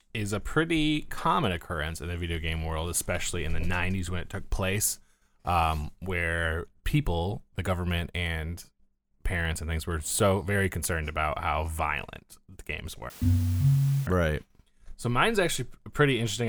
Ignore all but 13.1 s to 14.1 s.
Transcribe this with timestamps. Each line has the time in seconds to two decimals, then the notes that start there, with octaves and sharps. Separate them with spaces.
13.21 F#2 B3
13.60 C#3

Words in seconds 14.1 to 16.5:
Right. So mine's actually pretty interesting.